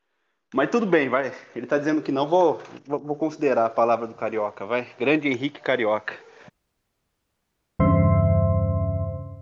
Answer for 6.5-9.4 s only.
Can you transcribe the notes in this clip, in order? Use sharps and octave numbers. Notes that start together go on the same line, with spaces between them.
E2 G2 C#3 C5 E5 C6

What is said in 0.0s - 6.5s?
Mas tudo bem, vai. Ele tá dizendo que não, vou, vou, considerar a palavra do Carioca, vai. Grande Henrique Carioca.